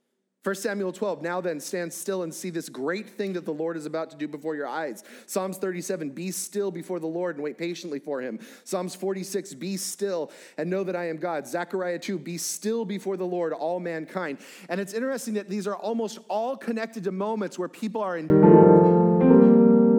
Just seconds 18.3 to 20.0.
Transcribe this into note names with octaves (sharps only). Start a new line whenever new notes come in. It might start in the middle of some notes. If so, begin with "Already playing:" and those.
Already playing: D#3 G3
F3 A3
D#3 G3
F3 A3
C4
G3 A#3